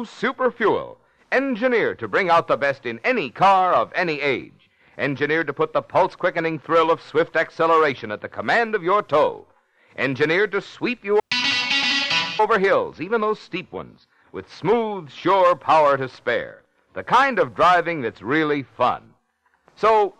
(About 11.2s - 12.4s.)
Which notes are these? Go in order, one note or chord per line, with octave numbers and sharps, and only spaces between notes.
B3
C#4
B3
C#4
B3
C#4
E3